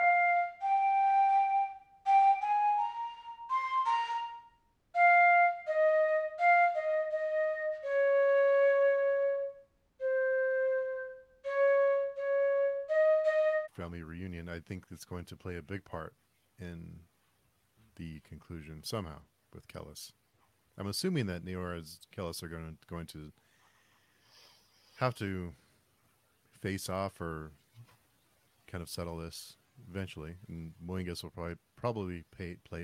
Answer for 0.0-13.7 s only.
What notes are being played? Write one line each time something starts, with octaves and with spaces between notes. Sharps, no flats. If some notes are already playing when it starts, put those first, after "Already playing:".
Already playing: F5
G5
G5
G#5
A#5
C6
A#5
F5
D#5
F5
D#5
D#5
C#5
C5
C#5
C#5
D#5
D#5